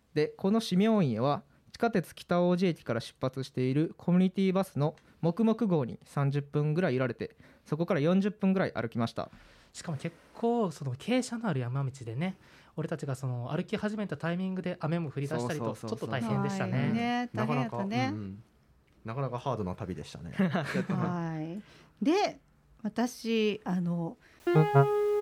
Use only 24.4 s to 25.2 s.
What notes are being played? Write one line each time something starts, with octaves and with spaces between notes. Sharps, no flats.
F4
D#3 G#4
C#3